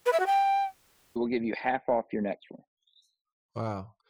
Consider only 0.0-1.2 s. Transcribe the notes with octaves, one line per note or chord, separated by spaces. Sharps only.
B4
E5
F#4
G5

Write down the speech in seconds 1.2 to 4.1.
will give you half off your next one. Wow.